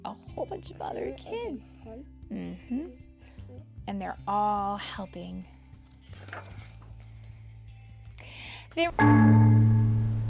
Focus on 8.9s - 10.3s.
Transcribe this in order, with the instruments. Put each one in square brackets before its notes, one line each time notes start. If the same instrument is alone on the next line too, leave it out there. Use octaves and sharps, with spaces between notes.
[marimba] A2 A3 D4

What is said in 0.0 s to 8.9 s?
a whole bunch of other kids. Mm-hmm. And they're all helping. There